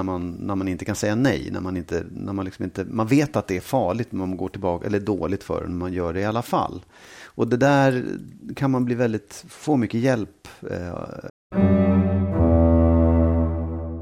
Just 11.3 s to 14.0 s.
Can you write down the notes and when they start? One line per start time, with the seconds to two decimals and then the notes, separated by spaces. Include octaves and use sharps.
11.53 F#2 G3
12.32 E2